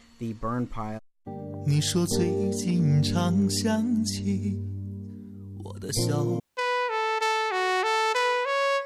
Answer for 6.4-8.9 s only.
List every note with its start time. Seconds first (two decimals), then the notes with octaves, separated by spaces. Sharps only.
6.58 B4
6.89 A4
7.21 A4
7.51 F#4
7.83 A4
8.14 B4
8.46 C#5